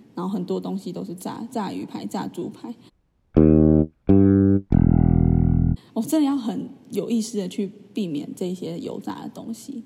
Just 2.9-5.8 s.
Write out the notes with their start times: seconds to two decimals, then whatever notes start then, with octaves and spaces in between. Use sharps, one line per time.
3.37 D#2
4.09 G2
4.72 E1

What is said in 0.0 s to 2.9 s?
然后很多东西都是炸炸鱼排、炸猪排，